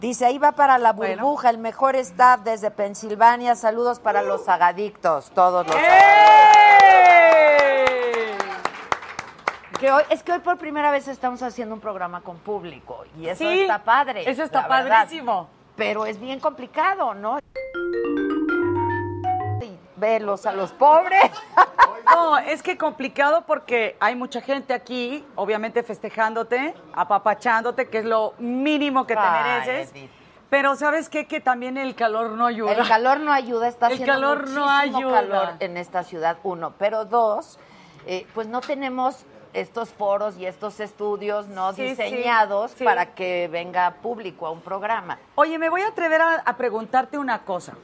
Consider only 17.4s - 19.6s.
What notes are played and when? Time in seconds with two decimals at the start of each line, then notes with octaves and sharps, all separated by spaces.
17.56 C5
17.74 F4
17.93 A#4
18.05 D4
18.17 G4
18.30 D#4
18.49 F4
18.62 G2
18.75 A#5
18.90 A6
19.24 F#5
19.40 G#2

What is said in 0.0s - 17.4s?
Dice, ahí va para la Bueno. burbuja, el mejor staff desde Pensilvania. Saludos para los sagadictos, todos los. Que hoy, es que hoy por primera vez estamos haciendo un programa con público y eso Sí, está padre. eso está verdad. Pero es bien complicado, ¿no?